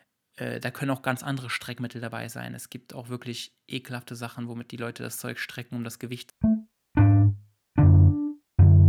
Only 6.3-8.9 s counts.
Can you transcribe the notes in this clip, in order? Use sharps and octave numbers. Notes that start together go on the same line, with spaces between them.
A3
G#2 D4
F#2 D3 D4
F#2 D3